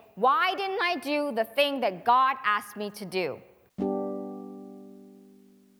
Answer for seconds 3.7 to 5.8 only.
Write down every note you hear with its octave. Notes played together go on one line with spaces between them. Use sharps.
G3 B3 D4 G4